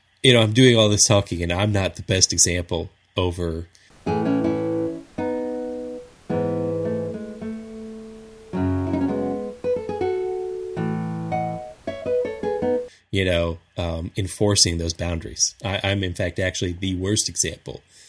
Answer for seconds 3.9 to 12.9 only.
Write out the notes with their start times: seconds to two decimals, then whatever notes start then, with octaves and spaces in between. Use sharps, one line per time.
4.06 A2 E3 E4 G#4
4.25 C#4 E4
4.44 C#4 E4
5.18 B3 D#4
6.29 G#2 E3 G#3 B3
6.85 A3
7.14 G#3
7.41 A3
8.53 F#2 C#3 F#3
8.87 E4
8.93 D#4
9.01 C#4
9.08 G#3 B3
9.64 B4
9.76 A4
9.89 G#4
10.01 F#4 A4
10.76 A2 E3
11.32 D#5 F#5
11.87 C#5 E5
12.06 B4 D#5
12.25 A4 C#5
12.43 G#4 B4
12.62 B3 D#4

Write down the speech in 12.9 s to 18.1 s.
you know, um, enforcing those boundaries. I, I'm in fact actually the worst example